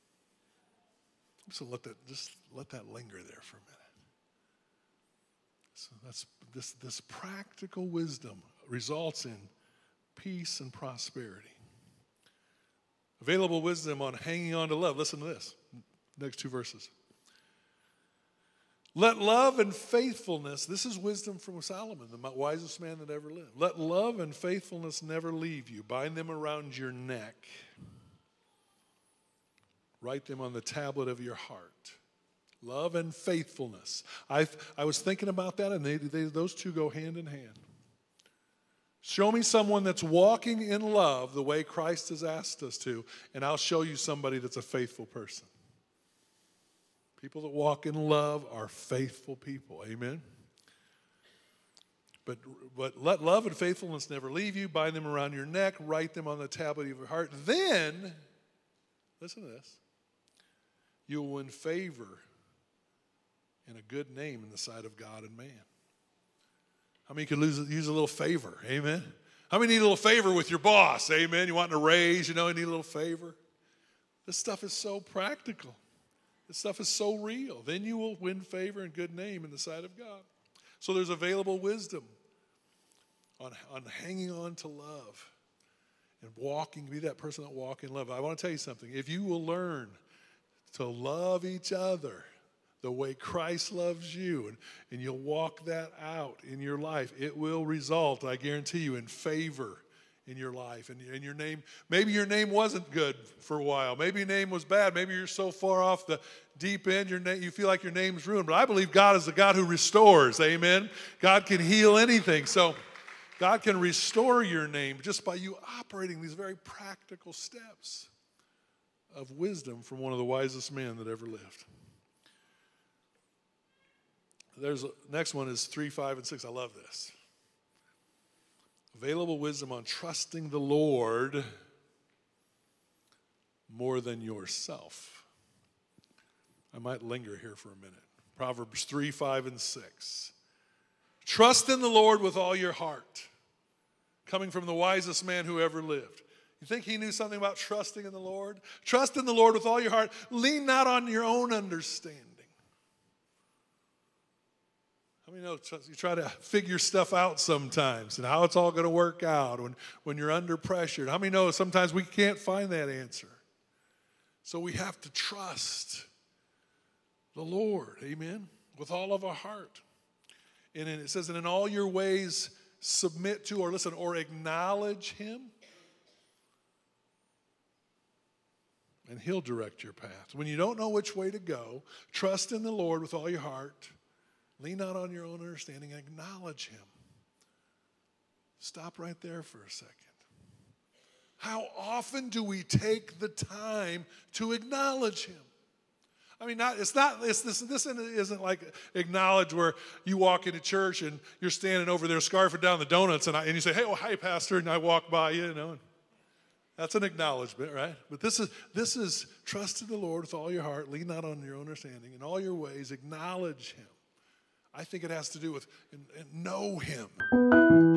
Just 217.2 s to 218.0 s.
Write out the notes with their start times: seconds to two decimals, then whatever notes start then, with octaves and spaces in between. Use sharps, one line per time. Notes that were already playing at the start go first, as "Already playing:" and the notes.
Already playing: G6
217.32 B3
217.52 E4 F#6
217.70 E3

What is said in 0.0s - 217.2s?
So let that just let that linger there for a minute. So that's this this practical wisdom results in peace and prosperity. Available wisdom on hanging on to love. Listen to this. Next two verses. Let love and faithfulness, this is wisdom from Solomon, the wisest man that ever lived. Let love and faithfulness never leave you. Bind them around your neck. Write them on the tablet of your heart. Love and faithfulness. I, I was thinking about that, and they, they, those two go hand in hand. Show me someone that's walking in love the way Christ has asked us to, and I'll show you somebody that's a faithful person. People that walk in love are faithful people. Amen. But, but let love and faithfulness never leave you. Bind them around your neck. Write them on the tablet of your heart. Then, listen to this, you will win favor and a good name in the sight of God and man. How many could lose, use a little favor? Amen. How many need a little favor with your boss? Amen. You want a raise, you know, you need a little favor. This stuff is so practical. This stuff is so real. Then you will win favor and good name in the sight of God. So there's available wisdom on, on hanging on to love and walking, be that person that walk in love. I want to tell you something. If you will learn to love each other, the way Christ loves you, and, and you'll walk that out in your life, it will result, I guarantee you, in favor in your life. And, and your name, maybe your name wasn't good for a while. Maybe your name was bad. Maybe you're so far off the deep end, your name, you feel like your name's ruined. But I believe God is the God who restores. Amen. God can heal anything. So God can restore your name just by you operating these very practical steps of wisdom from one of the wisest men that ever lived. There's next one is three, five, and six. I love this. Available wisdom on trusting the Lord more than yourself. I might linger here for a minute. Proverbs 3, 5, and 6. Trust in the Lord with all your heart, coming from the wisest man who ever lived. You think he knew something about trusting in the Lord? Trust in the Lord with all your heart. Lean not on your own understanding. I mean, you, know, you try to figure stuff out sometimes and how it's all going to work out when, when you're under pressure. How many know sometimes we can't find that answer? So we have to trust the Lord, amen, with all of our heart. And it says, and in all your ways submit to, or listen, or acknowledge Him, and He'll direct your path. When you don't know which way to go, trust in the Lord with all your heart Lean not on your own understanding, acknowledge Him. Stop right there for a second. How often do we take the time to acknowledge Him? I mean, not, it's not, it's, this, this isn't like acknowledge where you walk into church and you're standing over there scarfing down the donuts and, I, and you say, hey, well, hi, Pastor, and I walk by you, you know. That's an acknowledgement, right? But this is, this is trust in the Lord with all your heart, lean not on your own understanding, in all your ways, acknowledge Him. I think it has to do with and, and know Him.